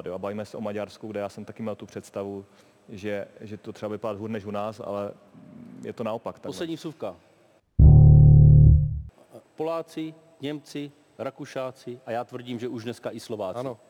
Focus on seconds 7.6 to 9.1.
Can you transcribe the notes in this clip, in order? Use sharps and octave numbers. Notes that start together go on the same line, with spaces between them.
D1